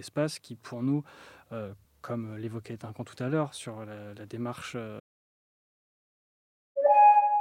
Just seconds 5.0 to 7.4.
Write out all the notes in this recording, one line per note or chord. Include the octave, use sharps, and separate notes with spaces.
C#5
D5
G#5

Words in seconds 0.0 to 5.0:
espace qui, pour nous, euh, comme l'évoquait Duncan tout à l'heure sur la, démarche